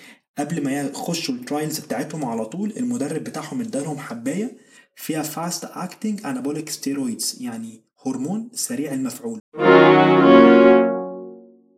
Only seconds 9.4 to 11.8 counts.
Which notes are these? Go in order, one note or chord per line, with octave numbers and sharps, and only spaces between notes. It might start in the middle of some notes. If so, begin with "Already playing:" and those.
D#3 F#3 C#4 F4
F#4
F#3 A#3 C#4 F4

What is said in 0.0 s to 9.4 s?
قبل ما يخشوا ال trials بتاعتهم على طول المدرب بتاعهم ادالهم حبايه فيها fast acting anabolic steroids يعني هرمون سريع المفعول.